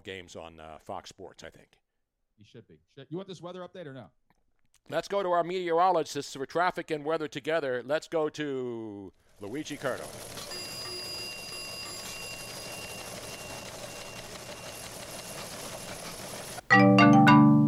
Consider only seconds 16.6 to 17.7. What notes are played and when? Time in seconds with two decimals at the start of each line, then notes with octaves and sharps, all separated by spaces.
16.71 B2 G3 D4 B4
16.80 D5
16.98 D3 A3 D4 F5
17.13 G5
17.27 D3 A3 D4 B5